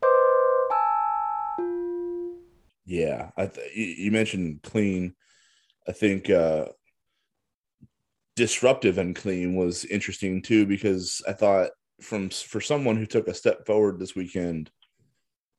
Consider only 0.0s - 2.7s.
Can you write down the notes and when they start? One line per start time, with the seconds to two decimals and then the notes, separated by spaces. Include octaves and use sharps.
0.02 B4 C5 D#5 C6 D6 G6
0.70 G#5 A5 E6
1.58 F4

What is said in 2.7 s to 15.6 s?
Yeah, I th- you mentioned clean. I think uh, disruptive and clean was interesting too because I thought from for someone who took a step forward this weekend